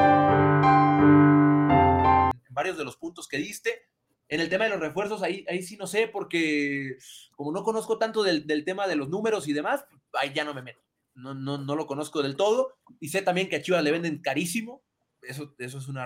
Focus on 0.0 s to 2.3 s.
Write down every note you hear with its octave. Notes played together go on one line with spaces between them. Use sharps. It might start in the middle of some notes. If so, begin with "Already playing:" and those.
Already playing: G2 D3 C5 D5 G5
G2 D3
G5 C6
G2 D3
F2 C3 F5 A5
A5
G5 C6